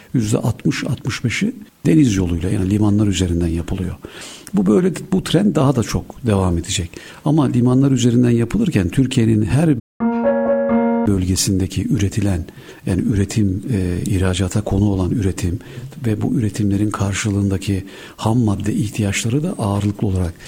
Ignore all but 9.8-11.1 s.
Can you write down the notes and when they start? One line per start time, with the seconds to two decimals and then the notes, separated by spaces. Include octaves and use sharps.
10.00 A#3
10.24 C#4
10.46 C#4
10.69 A#3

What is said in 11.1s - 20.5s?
bölgesindeki üretilen yani üretim e, ihracata konu olan üretim ve bu üretimlerin karşılığındaki ham madde ihtiyaçları da ağırlıklı olarak